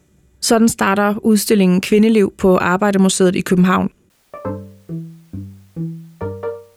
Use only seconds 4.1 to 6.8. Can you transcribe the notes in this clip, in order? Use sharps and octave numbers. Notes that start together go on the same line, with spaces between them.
D5
G2 A4 C5
E3
G2
E3
G2 A#4 D5
A#4 D5